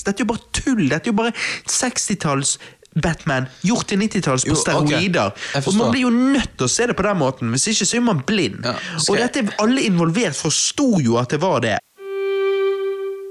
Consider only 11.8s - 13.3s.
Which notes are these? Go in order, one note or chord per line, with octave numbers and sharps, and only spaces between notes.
G4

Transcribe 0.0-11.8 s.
Dette er jo bare tull. Dette er jo bare 60-talls Batman gjort til 90-talls på steroider. Okay. Og. Man blir jo nødt til å se det på den måten, hvis ikke så er man blind. Ja, Og dette, alle involvert forsto jo at det var det.